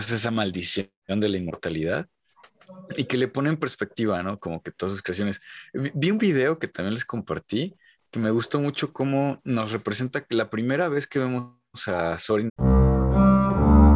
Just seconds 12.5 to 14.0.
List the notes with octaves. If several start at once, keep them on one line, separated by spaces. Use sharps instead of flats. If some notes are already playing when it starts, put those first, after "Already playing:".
C2
G3
D2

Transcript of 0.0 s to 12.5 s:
Es esa maldición de la inmortalidad y que le pone en perspectiva, ¿no? Como que todas sus creaciones. Vi, un video que también les compartí que me gustó mucho cómo nos representa que la primera vez que vemos a Sorin